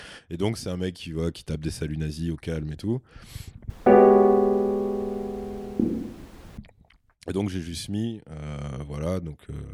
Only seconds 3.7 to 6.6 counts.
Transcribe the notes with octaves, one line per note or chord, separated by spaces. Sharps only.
G#3 B3 F#4 G4 C#5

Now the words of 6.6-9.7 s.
Et donc, j'ai juste mis, euh, voilà, donc, euh,